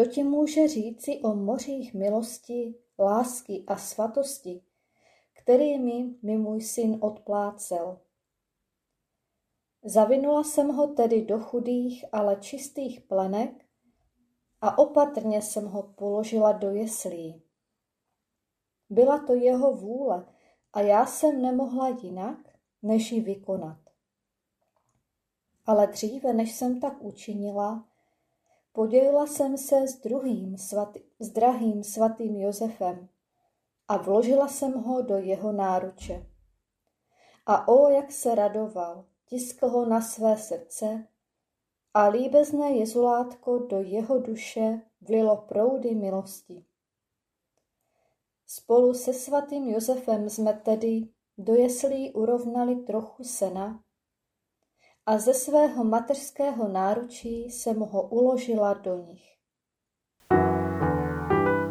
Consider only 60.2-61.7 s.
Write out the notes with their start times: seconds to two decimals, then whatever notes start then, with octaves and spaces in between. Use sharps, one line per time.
60.30 F#2 E3 F#4
60.80 E2 D3
61.30 G2 E3 G4
61.46 B4